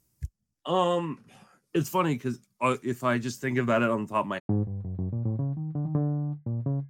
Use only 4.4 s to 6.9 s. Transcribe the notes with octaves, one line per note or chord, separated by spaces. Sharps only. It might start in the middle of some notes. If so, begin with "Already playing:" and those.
G#2
G2
F#2
F#2
A#2
A2
C#3
D#3
D3
D#3
D3
A#2
C#3